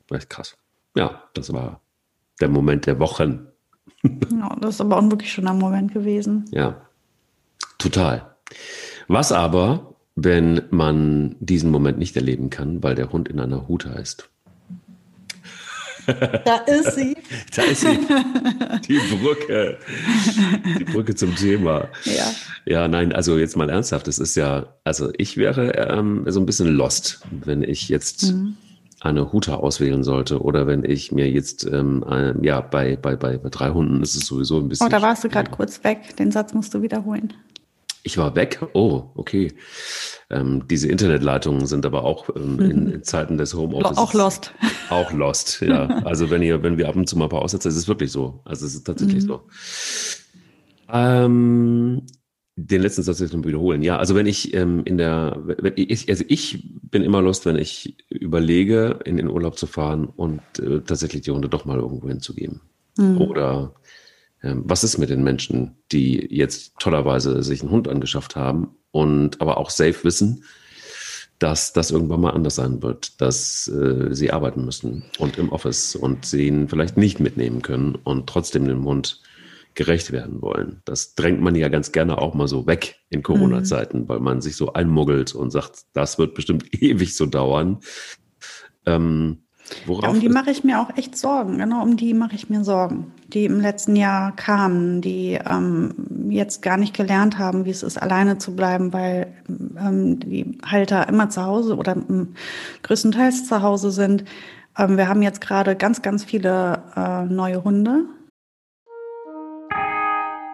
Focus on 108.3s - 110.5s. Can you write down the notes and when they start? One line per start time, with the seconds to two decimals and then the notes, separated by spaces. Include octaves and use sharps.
108.89 A#4
109.26 D#4
109.71 D#4 G#4 G5